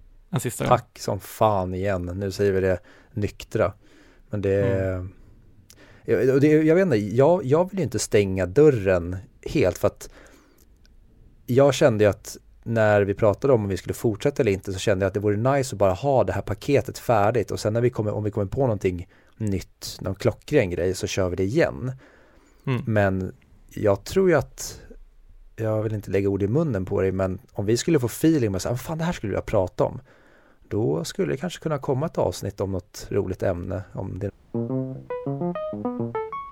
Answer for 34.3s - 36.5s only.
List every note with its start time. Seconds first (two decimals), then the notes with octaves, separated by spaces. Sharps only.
34.54 A#2
34.70 C3
34.95 C2
35.10 B4
35.26 C#3
35.41 F3
35.55 D#5
35.73 G#2
35.85 B3
35.99 A#2
36.15 A4
36.32 C#6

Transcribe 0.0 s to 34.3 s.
en sista gång? tack som fan igen. Nu säger vi det nyktra. Men det, jag, och det jag vet inte, jag, jag vill ju inte stänga dörren helt för att jag kände ju att när vi pratade om om vi skulle fortsätta eller inte så kände jag att det vore nice att bara ha det här paketet färdigt och sen när vi kommer, om vi kommer på någonting nytt, någon klockren grej så kör vi det igen. Mm. Men jag tror ju att, jag vill inte lägga ord i munnen på dig, men om vi skulle få feeling med här, fan det här skulle vilja prata om. Då skulle det kanske kunna komma ett avsnitt om något roligt ämne, om det är